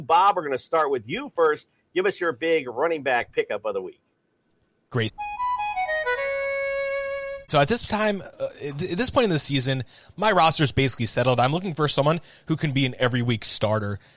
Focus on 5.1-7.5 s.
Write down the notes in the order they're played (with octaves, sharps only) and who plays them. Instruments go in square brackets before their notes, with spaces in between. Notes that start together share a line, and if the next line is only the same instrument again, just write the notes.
[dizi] G#5
B5
G#5
F#5
D#5
B4
C#5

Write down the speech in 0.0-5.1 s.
Bob, we're going to start with you first. Give us your big running back pickup of the week. Great.